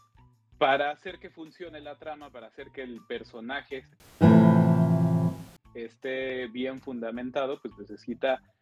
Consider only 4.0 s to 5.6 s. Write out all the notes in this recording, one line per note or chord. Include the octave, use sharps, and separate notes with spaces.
A2 C3 E3 F3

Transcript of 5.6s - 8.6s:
esté bien fundamentado, pues necesita